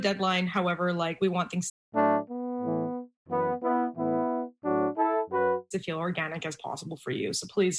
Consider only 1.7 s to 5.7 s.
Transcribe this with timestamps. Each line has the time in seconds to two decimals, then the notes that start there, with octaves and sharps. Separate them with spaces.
1.93 A2 F#3 A3 D4
2.27 B3
2.61 A2 E3
3.28 F#2 E3 B3
3.61 B3 E4
3.95 A2 E3 B3 E4
4.63 A2 F#3 D4 F#4
4.96 E4 A4
5.30 F#2 F#3 F#4 B4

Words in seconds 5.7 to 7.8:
to feel organic as possible for you. So please